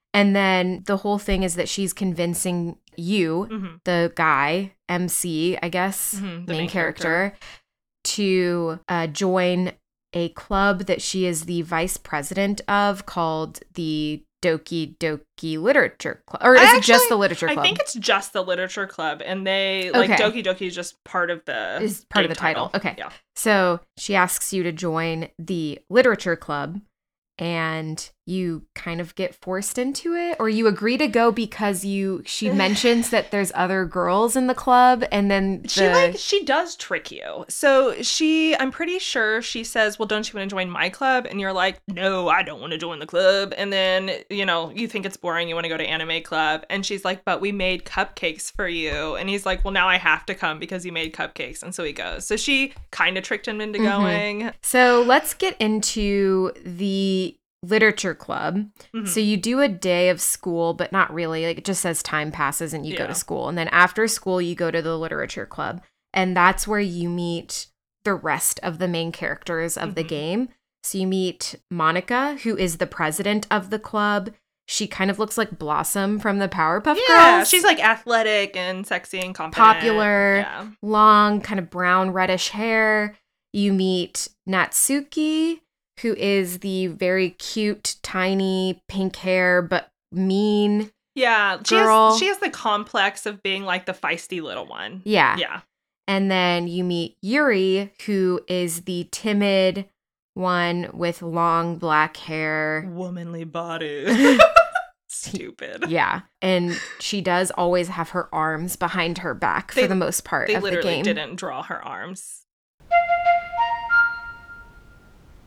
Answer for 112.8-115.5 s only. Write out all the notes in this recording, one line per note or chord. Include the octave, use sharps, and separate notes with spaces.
F5
F5
F5
A#5
F6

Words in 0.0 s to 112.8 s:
And then the whole thing is that she's convincing you, hmm the guy, MC, I guess, Mhm, the main, main character, to uh, join a club that she is the vice president of called the Doki Doki Literature Club. Or is I it just the Literature Club? I think it's just the literature club, and they like Okay. Doki Doki is just part of the Is part of the title. Okay. Yeah. So she asks you to join the literature club and you kind of get forced into it or you agree to go because you she mentions that there's other girls in the club and then the, She like she does trick you. So she I'm pretty sure she says, "Well, don't you want to join my club?" And you're like, "No, I don't want to join the club." And then, you know, you think it's boring, you want to go to anime club, and she's like, "But we made cupcakes for you." And he's like, "Well, now I have to come because you made cupcakes." And so he goes. So she kind of tricked him into Mhm. going. So let's get into the literature club. Mhm. So you do a day of school, but not really. Like it just says time passes and you go to school. And then after school, you go to the literature club. And that's where you meet the rest of the main characters of the Mhm. game. So you meet Monika, who is the president of the club. She kind of looks like Blossom from the Powerpuff yeah, Girls. she's like athletic and sexy and confident. Popular. Yeah. long, kind of brown, reddish hair. You meet Natsuki, who is the very cute, tiny, pink hair, but mean. Yeah, she Girl. has she has the complex of being like the feisty little one. Yeah. Yeah. And then you meet Yuri, who is the timid one with long black hair. Womanly body. Stupid. Yeah. And she does always have her arms behind her back for They- the most part They of the literally game. didn't draw her arms.